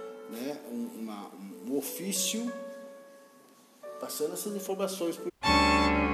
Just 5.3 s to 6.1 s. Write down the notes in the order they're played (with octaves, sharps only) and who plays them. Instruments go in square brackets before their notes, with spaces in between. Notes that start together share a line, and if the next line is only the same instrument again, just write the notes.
[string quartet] D2 D3 G3 C#4 A5 C#6